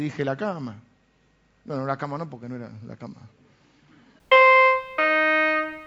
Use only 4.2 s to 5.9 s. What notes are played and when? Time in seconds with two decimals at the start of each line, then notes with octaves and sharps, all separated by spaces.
4.32 C5
4.98 D#4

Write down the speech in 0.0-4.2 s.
dije la cama. Bueno, la cama no, porque no era la cama.